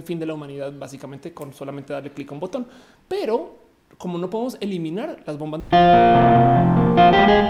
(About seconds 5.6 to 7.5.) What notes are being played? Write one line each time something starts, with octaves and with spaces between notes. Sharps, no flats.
F3 F4
A#3
C3
C3
F3
A#3
F3 F4
G4
G#3
G#4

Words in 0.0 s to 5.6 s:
fin de la humanidad básicamente con solamente darle clic a un botón. Pero como no podemos eliminar las bombas